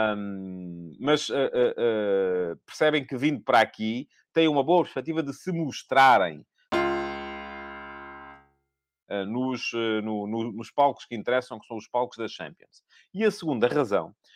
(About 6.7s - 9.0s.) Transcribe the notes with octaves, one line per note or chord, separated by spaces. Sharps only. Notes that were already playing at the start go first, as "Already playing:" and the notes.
C#2 F4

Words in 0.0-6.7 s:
mas percebem que vindo para aqui têm uma boa perspectiva de se mostrarem